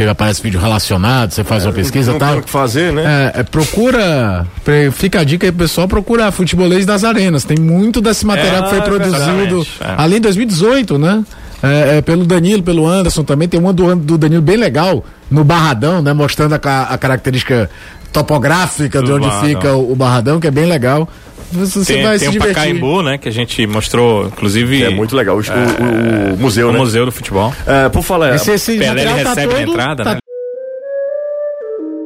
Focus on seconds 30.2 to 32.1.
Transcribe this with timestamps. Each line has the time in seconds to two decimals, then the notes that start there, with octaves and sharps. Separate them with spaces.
30.28 B4
30.55 C5
30.81 C#5
31.08 D5
31.61 A4
31.79 D#4